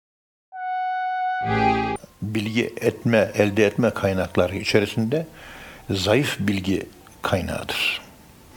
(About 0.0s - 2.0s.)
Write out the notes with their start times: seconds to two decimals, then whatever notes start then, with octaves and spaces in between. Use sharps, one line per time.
0.55 F#5
1.43 A1 G4 G#4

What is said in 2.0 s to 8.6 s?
bilgi etme, elde etme kaynakları içerisinde zayıf bilgi kaynağıdır.